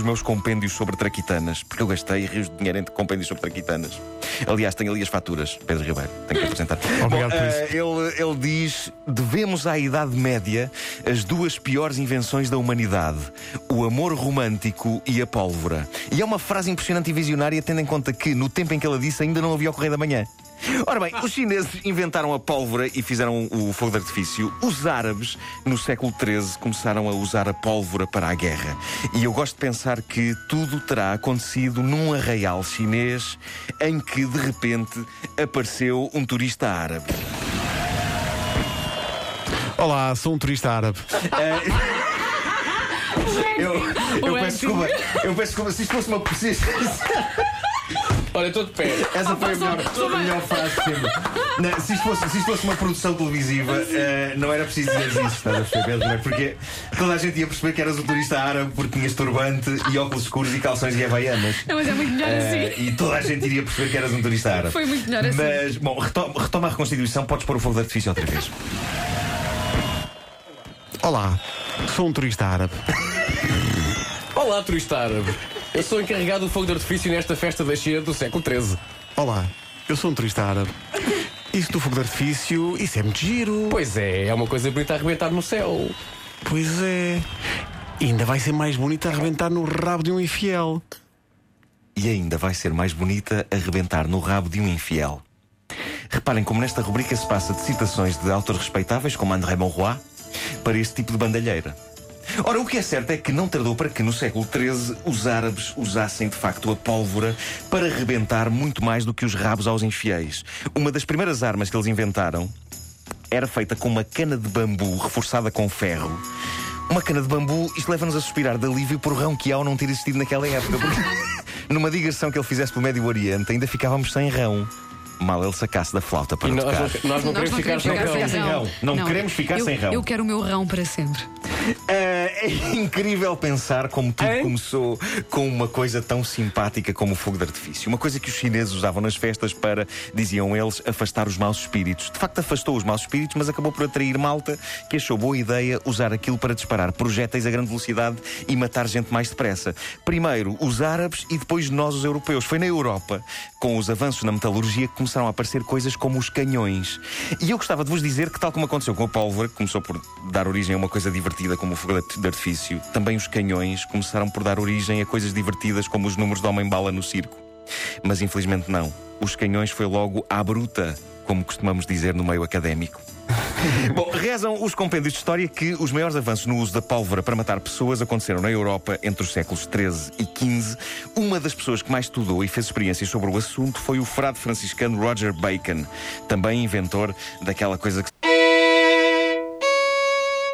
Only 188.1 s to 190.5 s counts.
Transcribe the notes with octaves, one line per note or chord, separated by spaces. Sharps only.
E4 B4
C#5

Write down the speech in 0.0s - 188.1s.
meus compêndios sobre traquitanas, porque eu gastei rios de dinheiro em compêndios sobre traquitanas. Aliás, tenho ali as faturas, Pedro Ribeiro. Tenho que apresentar. Obrigado Bom, por eh, ele, ele diz: devemos à Idade Média as duas piores invenções da humanidade: o amor romântico e a pólvora. E é uma frase impressionante e visionária, tendo em conta que, no tempo em que ela disse, ainda não havia o Correio da Manhã. Ora bem, os chineses inventaram a pólvora e fizeram o fogo de artifício. Os árabes, no século XIII, começaram a usar a pólvora para a guerra. E eu gosto de pensar que tudo terá acontecido num arraial chinês em que, de repente, apareceu um turista árabe. Olá, sou um turista árabe. Eu, eu O peço desculpa, eu peço desculpa, se isto fosse uma Olha, estou de pé. Essa foi a melhor, a melhor frase sempre. Não, se, isto fosse, se isto fosse uma produção televisiva, eh, não era preciso dizer isso, estás a perceber, Pedro? É? Porque toda a gente ia perceber que eras um turista árabe porque tinhas turbante e óculos escuros e calções e havaianas. Não, mas é muito melhor Eh, assim. e toda a gente iria perceber que eras um turista árabe. Foi muito melhor assim. Mas, bom, retoma, retoma a reconstituição, podes pôr o fogo de artifício outra vez. Olá, sou um turista árabe. Olá, turista árabe. Eu sou encarregado do fogo de artifício nesta festa da China do século XIII. Olá, eu sou um turista árabe. Isso do fogo de artifício, isso é muito giro. Pois é, é uma coisa bonita a arrebentar no céu. Pois é. E ainda vai ser mais bonito a arrebentar no rabo de um infiel. E ainda vai ser mais bonita a rebentar no rabo de um infiel. Reparem como nesta rubrica se passa de citações de autores respeitáveis, como André Monroy, para este tipo de bandalheira. Ora, o que é certo é que não tardou para que no século XIII os árabes usassem de facto a pólvora para rebentar muito mais do que os rabos aos infiéis. Uma das primeiras armas que eles inventaram era feita com uma cana de bambu reforçada com ferro. Uma cana de bambu, isto leva-nos a suspirar de alívio por rão que ao não ter existido naquela época. Porque numa digressão que ele fizesse pelo Médio Oriente, ainda ficávamos sem rão. Mal ele sacasse da flauta para E nós, tocar. não- nós não Nós queremos ficar sem queremos rão. ficar sem rão. Não queremos ficar eu, sem rão. Eu quero o meu rão para sempre. Ah, É incrível pensar como tudo Hein? começou com uma coisa tão simpática como o fogo de artifício. Uma coisa que os chineses usavam nas festas para, diziam eles, afastar os maus espíritos. De facto, afastou os maus espíritos, mas acabou por atrair malta que achou boa ideia usar aquilo para disparar projéteis a grande velocidade e matar gente mais depressa. Primeiro os árabes e depois nós, os europeus. Foi na Europa, com os avanços na metalurgia, que começaram a aparecer coisas como os canhões. E eu gostava de vos dizer que, tal como aconteceu com a pólvora, que começou por dar origem a uma coisa divertida como o fogo de artifício, também os canhões começaram por dar origem a coisas divertidas como os números de homem-bala no circo. Mas infelizmente não. Os canhões foi logo à bruta, como costumamos dizer no meio académico. Bom, rezam os compêndios de história que os maiores avanços no uso da pólvora para matar pessoas aconteceram na Europa entre os séculos XIII e XV. Uma das pessoas que mais estudou e fez experiências sobre o assunto foi o frade franciscano Roger Bacon, também inventor daquela coisa que